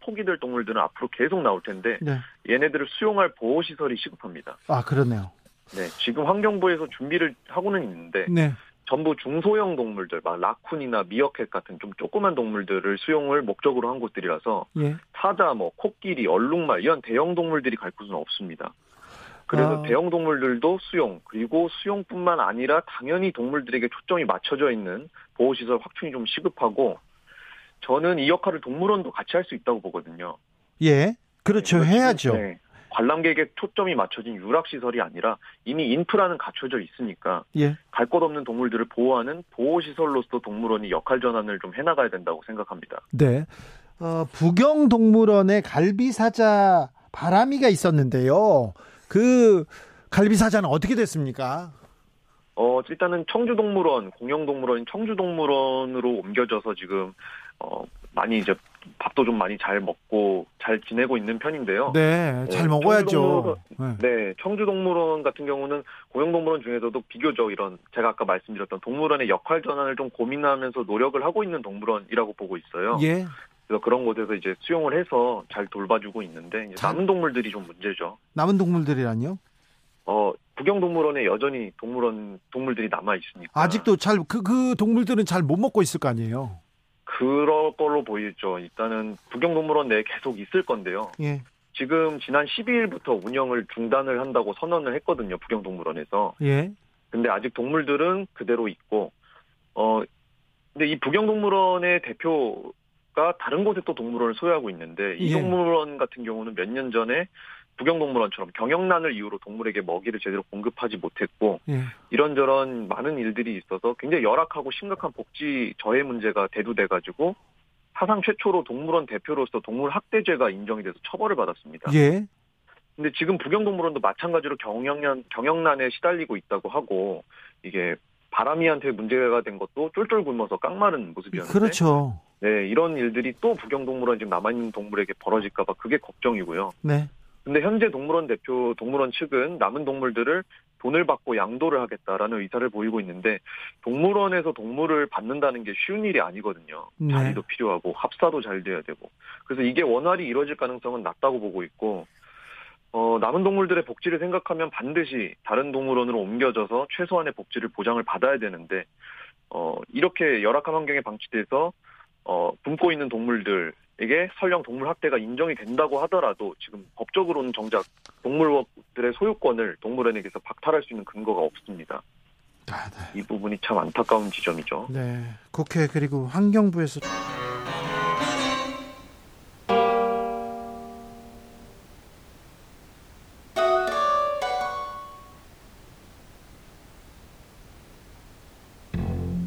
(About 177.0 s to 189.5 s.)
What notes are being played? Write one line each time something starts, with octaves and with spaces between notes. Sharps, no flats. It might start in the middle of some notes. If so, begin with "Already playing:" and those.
F#2 A2 C#5
B2 D3
A2 C#3 E3
E2 D3 G#3
A#2 C#4 D4
C4 E4 C#5
G3 A#3
F#4 E5 F#5 D#6
C#5 D5
B4 F#5
C#6
F1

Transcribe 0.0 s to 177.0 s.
포기될 동물들은 앞으로 계속 나올 텐데 네. 얘네들을 수용할 보호 시설이 시급합니다. 아 그러네요. 네, 지금 환경부에서 준비를 하고는 있는데 네, 전부 중소형 동물들, 막 라쿤이나 미어캣 같은 좀 조그만 동물들을 수용을 목적으로 한 곳들이라서 예, 사자, 뭐 코끼리, 얼룩말 이런 대형 동물들이 갈 곳은 없습니다. 그래서 아. 대형 동물들도 수용 그리고 수용뿐만 아니라 당연히 동물들에게 초점이 맞춰져 있는 보호시설 확충이 좀 시급하고 저는 이 역할을 동물원도 같이 할수 있다고 보거든요. 예, 그렇죠. 네, 해야죠. 네. 관람객에 초점이 맞춰진 유락시설이 아니라 이미 인프라는 갖춰져 있으니까 예. 갈곳 없는 동물들을 보호하는 보호시설로서 동물원이 역할 전환을 좀 해나가야 된다고 생각합니다. 네. 어, 부경동물원에 갈비사자 바람이가 있었는데요. 그 갈비사자는 어떻게 됐습니까? 어, 일단은 청주동물원, 공영동물원인 청주동물원으로 옮겨져서 지금, 어, 많이 이제 밥도 좀 많이 잘 먹고 잘 지내고 있는 편인데요. 네, 잘 네, 먹어야죠. 청주동물원, 네, 청주동물원 같은 경우는 고용동물원 중에서도 비교적 이런 제가 아까 말씀드렸던 동물원의 역할 전환을 좀 고민하면서 노력을 하고 있는 동물원이라고 보고 있어요. 예. 그래서 그런 곳에서 이제 수용을 해서 잘 돌봐주고 있는데 이제 자- 남은 동물들이 좀 문제죠. 남은 동물들이란요? 어, 북경동물원에 여전히 동물원 동물들이 남아 있으니까 아직도 잘 그그 동물들은 잘못 먹고 있을 거 아니에요. 그럴 걸로 보이죠. 일단은 북경동물원 내에 계속 있을 건데요. 예. 지금 지난 12일부터 운영을 중단을 한다고 선언을 했거든요. 북경동물원에서. 예. 근데 아직 동물들은 그대로 있고, 어, 근데 이 북경동물원의 대표가 다른 곳에 또 동물원을 소유하고 있는데, 이 예. 동물원 같은 경우는 몇년 전에 북경동물원처럼 경영난을 이유로 동물에게 먹이를 제대로 공급하지 못했고, 예. 이런저런 많은 일들이 있어서 굉장히 열악하고 심각한 복지 저해 문제가 대두돼 가지고, 사상 최초로 동물원 대표로서 동물 학대죄가 인정이 돼서 처벌을 받았습니다. 예. 근데 지금 북경동물원도 마찬가지로 경영난, 경영난에 시달리고 있다고 하고, 이게 바람이한테 문제가 된 것도 쫄쫄 굶어서 깡마른 모습이었는데. 그렇죠. 네, 이런 일들이 또 북경동물원 지금 남아있는 동물에게 벌어질까봐 그게 걱정이고요. 네. 근데 현재 동물원 대표, 동물원 측은 남은 동물들을 돈을 받고 양도를 하겠다라는 의사를 보이고 있는데, 동물원에서 동물을 받는다는 게 쉬운 일이 아니거든요. 네. 자리도 필요하고, 합사도 잘 돼야 되고. 그래서 이게 원활히 이루어질 가능성은 낮다고 보고 있고, 어, 남은 동물들의 복지를 생각하면 반드시 다른 동물원으로 옮겨져서 최소한의 복지를 보장을 받아야 되는데, 어, 이렇게 열악한 환경에 방치돼서, 어, 굶고 있는 동물들 에게 설령 동물 학대가 인정이 된다고 하더라도 지금 법적으로는 정작 동물들의 소유권을 동물원에게서 박탈할 수 있는 근거가 없습니다. 아, 네. 이 부분이 참 안타까운 지점이죠. 네. 국회 그리고 환경부에서